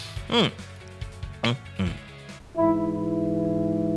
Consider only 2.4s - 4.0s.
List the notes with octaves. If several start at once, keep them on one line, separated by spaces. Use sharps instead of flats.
G#2 E3 E4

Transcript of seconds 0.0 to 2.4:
うん。うん。うん。